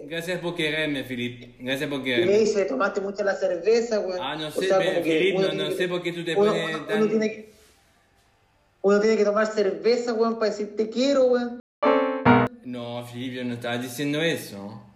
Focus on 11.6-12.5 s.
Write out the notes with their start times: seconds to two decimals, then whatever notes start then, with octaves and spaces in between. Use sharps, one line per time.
11.83 C4 C#4 A4 D5
12.26 B1 B2 G#3 A#4 F#5